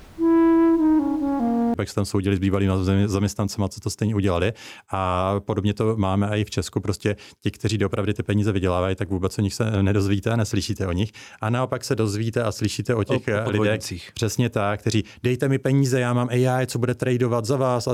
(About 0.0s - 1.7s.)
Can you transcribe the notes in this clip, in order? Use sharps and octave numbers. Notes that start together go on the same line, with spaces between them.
E4
D#4
C#4
C#4
A#3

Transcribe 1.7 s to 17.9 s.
pak se tam soudili s bývalými zaměstnancemi, co to stejně udělali. A podobně to máme i v Česku. Prostě ti, kteří doopravdy ty peníze vydělávají, tak vůbec o nich se nedozvíte a neslyšíte o nich. A naopak se dozvíte a slyšíte o těch o, o lidech. Přesně tak, kteří dejte mi peníze, já mám AI, co bude tradovat za vás a